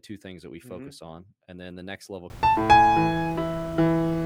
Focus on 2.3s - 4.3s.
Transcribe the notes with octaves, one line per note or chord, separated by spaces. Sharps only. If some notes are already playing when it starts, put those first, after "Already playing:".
A5
A2
G#5
E3
E4
E3